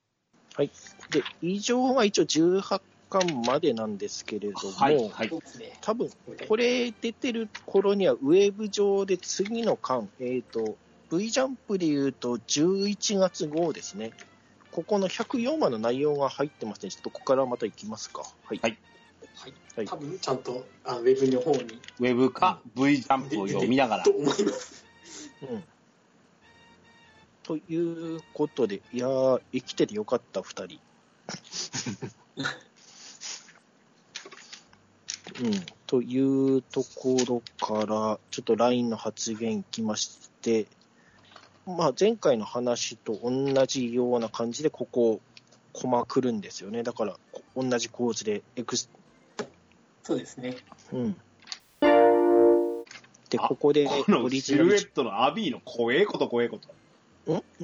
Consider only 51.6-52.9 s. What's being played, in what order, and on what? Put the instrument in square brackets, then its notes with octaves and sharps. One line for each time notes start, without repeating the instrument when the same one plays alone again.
[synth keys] D4 F4 A#4